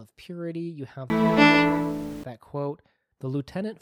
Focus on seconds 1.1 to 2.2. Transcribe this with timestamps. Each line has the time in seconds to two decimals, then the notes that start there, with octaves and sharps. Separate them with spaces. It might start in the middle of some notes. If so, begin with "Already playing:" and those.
Already playing: E3 A3 E4
1.38 D4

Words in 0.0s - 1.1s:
of purity you have